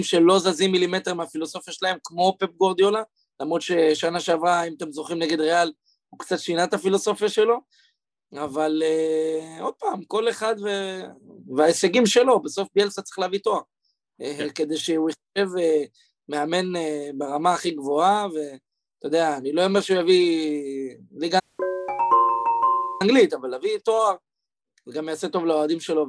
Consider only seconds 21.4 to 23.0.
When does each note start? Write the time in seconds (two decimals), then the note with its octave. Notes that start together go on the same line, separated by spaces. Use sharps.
21.59 F#4 C#5
21.88 G#5
21.99 A#5
22.11 F4 A#4 C#5 C6
22.29 A#5
22.46 A#5
22.62 F#4 C#5 C6